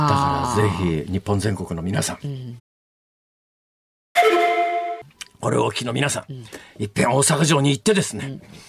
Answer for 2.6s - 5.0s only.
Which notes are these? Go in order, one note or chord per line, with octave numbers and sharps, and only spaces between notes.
F5
A4
F4
F5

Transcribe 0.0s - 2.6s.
だからぜひ日本全国の皆さん、